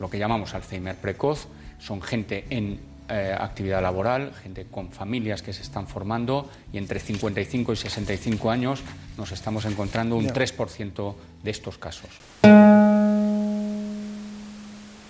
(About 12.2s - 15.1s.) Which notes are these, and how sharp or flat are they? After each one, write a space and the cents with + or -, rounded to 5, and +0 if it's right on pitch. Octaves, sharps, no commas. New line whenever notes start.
G#3 +10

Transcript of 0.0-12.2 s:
Lo que llamamos Alzheimer precoz son gente en eh, actividad laboral, gente con familias que se están formando y entre 55 y 65 años nos estamos encontrando un 3% de estos casos.